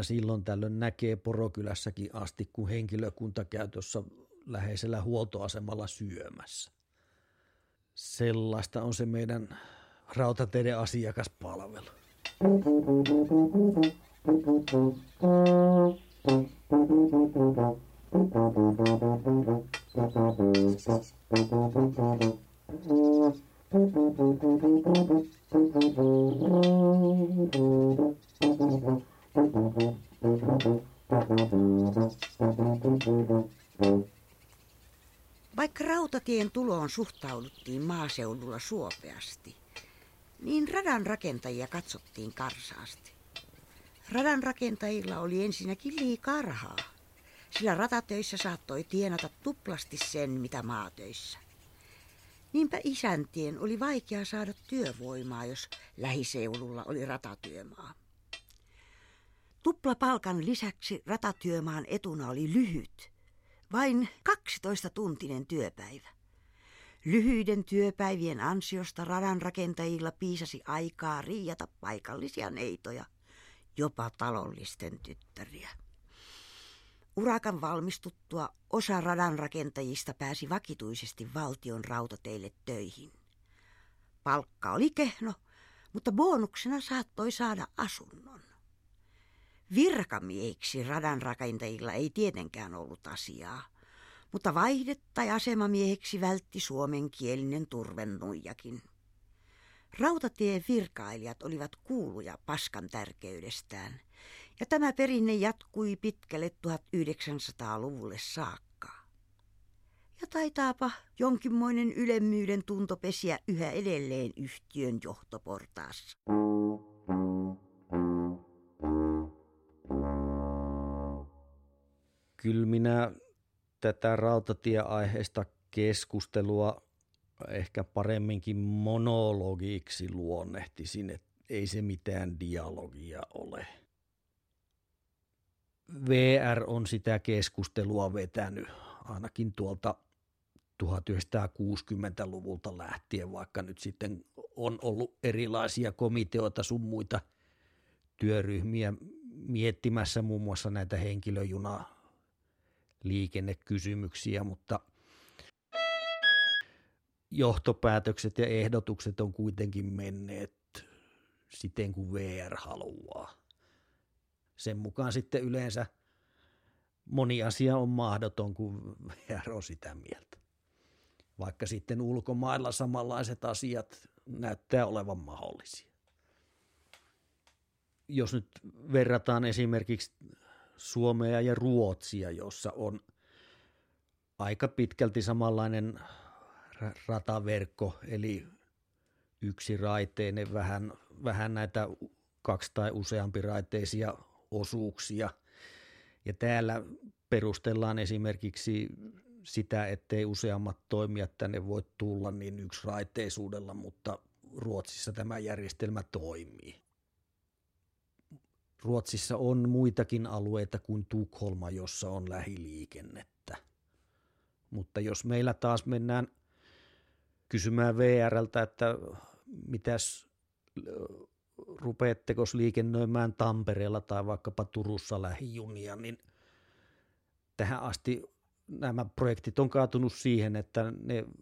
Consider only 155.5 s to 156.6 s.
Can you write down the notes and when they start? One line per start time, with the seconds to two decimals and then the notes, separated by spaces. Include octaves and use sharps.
155.74 E5
156.23 G#6